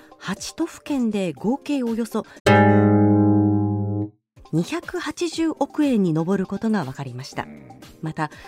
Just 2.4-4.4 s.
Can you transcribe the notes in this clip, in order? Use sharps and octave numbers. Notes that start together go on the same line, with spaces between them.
G#2 G3